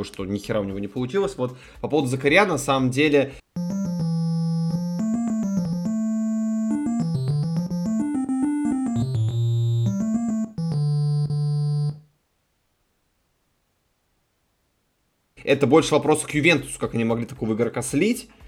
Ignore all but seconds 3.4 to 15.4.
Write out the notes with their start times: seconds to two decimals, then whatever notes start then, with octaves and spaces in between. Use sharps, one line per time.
3.56 F3
3.70 G3
3.85 F3
4.00 E3
4.71 F3
4.99 A3
5.14 A#3
5.28 A3
5.43 G3
5.57 F3
5.65 E3
5.73 F3
5.85 A3
6.71 D4
6.86 A#3
7.00 E3
7.15 C3
7.28 D3
7.43 E3
7.57 F3
7.71 F3
7.86 A3
8.00 D4
8.15 C4
8.29 C4
8.43 D4
8.65 A#3
8.72 C4
8.86 A#3
8.96 A#2
9.00 C3
9.15 A2
9.29 A#2
9.86 G3
10.00 A3
10.14 A#3
10.29 A3
10.58 E3
10.72 D3
11.30 D3